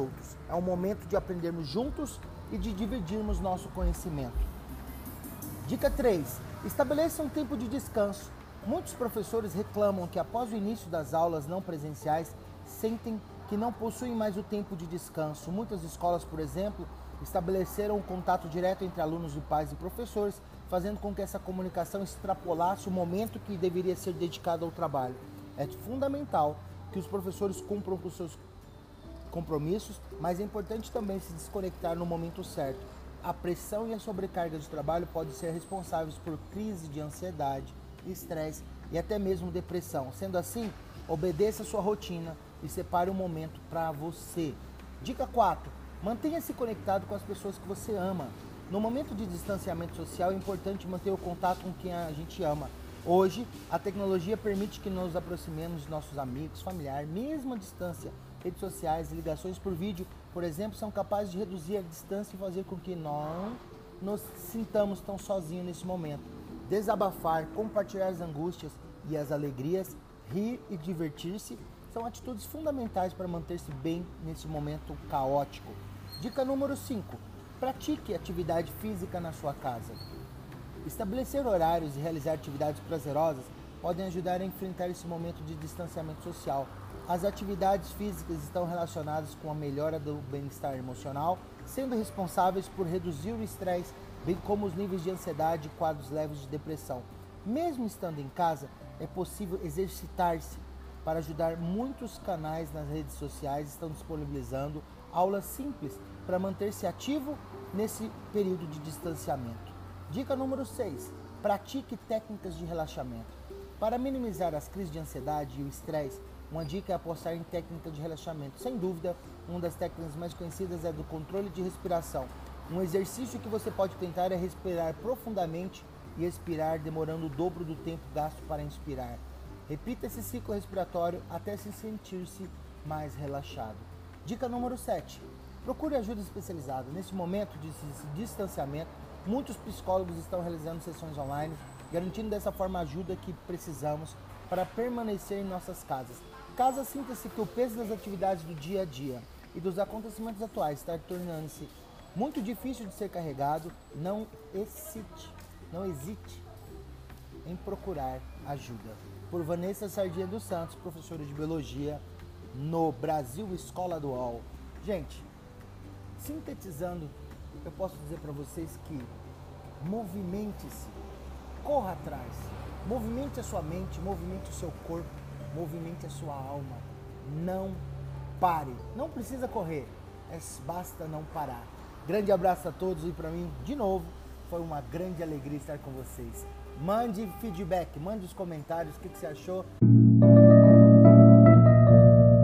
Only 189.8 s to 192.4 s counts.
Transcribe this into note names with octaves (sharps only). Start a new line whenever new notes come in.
A#2 F#3 A3 C#4 E4
A#2 F#3 A3 C#4 E4 D5
D5
D#5
A#2 F#3 A3 C#4 E4 D#5
A#2 F#3 A3 C#4 E4 E5
C2 A#2 F3 A#3 E5
D#5
C2 A#2 F3 A#3 D5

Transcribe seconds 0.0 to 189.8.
outros. É um momento de aprendermos juntos e de dividirmos nosso conhecimento. Dica 3: estabeleça um tempo de descanso. Muitos professores reclamam que após o início das aulas não presenciais sentem que não possuem mais o tempo de descanso. Muitas escolas, por exemplo, estabeleceram um contato direto entre alunos e pais e professores fazendo com que essa comunicação extrapolasse o momento que deveria ser dedicado ao trabalho. É fundamental que os professores cumpram com seus compromissos, mas é importante também se desconectar no momento certo. A pressão e a sobrecarga de trabalho podem ser responsáveis por crise de ansiedade, estresse e até mesmo depressão. Sendo assim, obedeça a sua rotina e separe um momento para você. Dica 4. Mantenha-se conectado com as pessoas que você ama. No momento de distanciamento social é importante manter o contato com quem a gente ama. Hoje, a tecnologia permite que nos aproximemos de nossos amigos, familiares, mesmo à distância. Redes sociais ligações por vídeo, por exemplo, são capazes de reduzir a distância e fazer com que não nos sintamos tão sozinhos nesse momento. Desabafar, compartilhar as angústias e as alegrias, rir e divertir-se são atitudes fundamentais para manter-se bem nesse momento caótico. Dica número 5 Pratique atividade física na sua casa. Estabelecer horários e realizar atividades prazerosas podem ajudar a enfrentar esse momento de distanciamento social. As atividades físicas estão relacionadas com a melhora do bem-estar emocional, sendo responsáveis por reduzir o estresse, bem como os níveis de ansiedade e quadros leves de depressão. Mesmo estando em casa, é possível exercitar-se. Para ajudar, muitos canais nas redes sociais estão disponibilizando aulas simples para manter-se ativo nesse período de distanciamento. Dica número 6: pratique técnicas de relaxamento. Para minimizar as crises de ansiedade e o estresse, Uma dica é apostar em técnica de relaxamento. Sem dúvida, uma das técnicas mais conhecidas é do controle de respiração. Um exercício que você pode tentar é respirar profundamente e expirar, demorando o dobro do tempo gasto para inspirar. Repita esse ciclo respiratório até se sentir-se mais relaxado. Dica número 7. Procure ajuda especializada. Nesse momento de distanciamento, muitos psicólogos estão realizando sessões online, garantindo dessa forma a ajuda que precisamos para permanecer em nossas casas. Caso sinta-se que o peso das atividades do dia a dia e dos acontecimentos atuais está tornando-se muito difícil de ser carregado, não hesite, não hesite em procurar ajuda. Por Vanessa Sardinha dos Santos, professora de biologia no Brasil Escola Dual. Gente, sintetizando, eu posso dizer para vocês que movimente-se, corra atrás, movimente a sua mente, movimente o seu corpo, movimente a sua alma. Não pare, não precisa correr, é, basta não parar. Grande abraço a todos e para mim, de novo, foi uma grande alegria estar com vocês. Mande feedback, mande os comentários, o que, que você achou